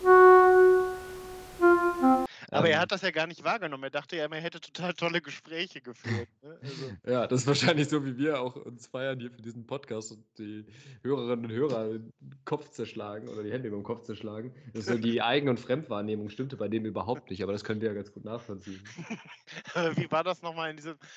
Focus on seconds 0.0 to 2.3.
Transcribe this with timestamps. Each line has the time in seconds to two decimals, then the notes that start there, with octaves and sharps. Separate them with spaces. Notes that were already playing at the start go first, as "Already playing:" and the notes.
0.03 F#4
1.62 F4
2.02 C4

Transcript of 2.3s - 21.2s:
Aber ähm, er hat das ja gar nicht wahrgenommen. Er dachte ja, er hätte total tolle Gespräche geführt. Ne? Also. ja, das ist wahrscheinlich so, wie wir auch uns feiern hier für diesen Podcast und die Hörerinnen und Hörer den Kopf zerschlagen oder die Hände über den Kopf zerschlagen. Das so die Eigen- und Fremdwahrnehmung stimmte bei dem überhaupt nicht, aber das können wir ja ganz gut nachvollziehen. wie war das nochmal in diesem